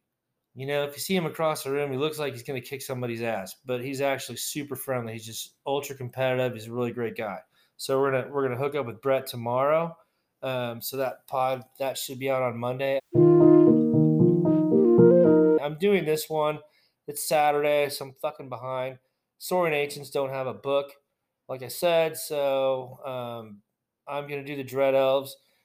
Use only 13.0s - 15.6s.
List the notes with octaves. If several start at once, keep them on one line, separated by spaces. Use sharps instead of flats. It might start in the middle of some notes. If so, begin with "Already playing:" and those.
D#3 F4
D#4
A#3
D#3
F3
D#4
A#3 G4
F4
F3 A#4
C5
D#4 A#4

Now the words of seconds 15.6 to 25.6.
I'm doing this one. It's Saturday, so I'm fucking behind. Saurian Ancients don't have a book, like I said, so um, I'm gonna do the Dread Elves.